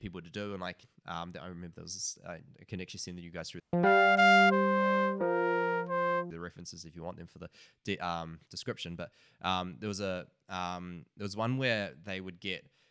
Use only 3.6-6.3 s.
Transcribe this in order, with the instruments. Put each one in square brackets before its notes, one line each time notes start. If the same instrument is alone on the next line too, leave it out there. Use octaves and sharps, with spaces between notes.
[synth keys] F3
[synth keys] G3 [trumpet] F5
[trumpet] F5
C5
[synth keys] F3 [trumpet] A#4
[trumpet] C5